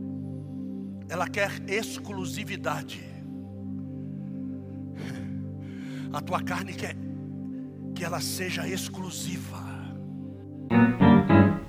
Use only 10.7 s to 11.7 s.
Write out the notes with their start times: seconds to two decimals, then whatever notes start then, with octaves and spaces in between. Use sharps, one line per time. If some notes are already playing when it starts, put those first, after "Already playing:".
10.71 A#2 F#3 B3
11.00 F#2 D3 G3 A#3
11.29 G2 E3 G#3 C#4 E4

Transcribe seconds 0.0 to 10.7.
ela quer exclusividade. A tua carne quer que ela seja exclusiva.